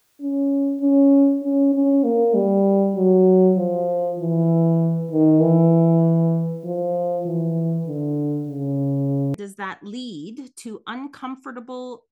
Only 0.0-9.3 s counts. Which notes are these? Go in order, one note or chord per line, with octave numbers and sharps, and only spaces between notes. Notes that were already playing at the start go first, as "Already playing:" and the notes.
C#4
C#4
C#4
C#4
A#3
G3
F#3
F3
E3
D#3
E3
F3
E3
D3
C#3